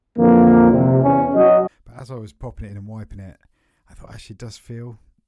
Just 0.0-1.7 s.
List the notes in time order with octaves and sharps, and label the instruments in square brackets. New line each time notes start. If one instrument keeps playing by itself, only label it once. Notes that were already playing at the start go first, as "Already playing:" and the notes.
[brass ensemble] F2 D3 E3 F3 A#3
C3
E2 C#4
F#3 F#4 D#5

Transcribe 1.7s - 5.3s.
But as I was popping it in and wiping it, I thought actually it does feel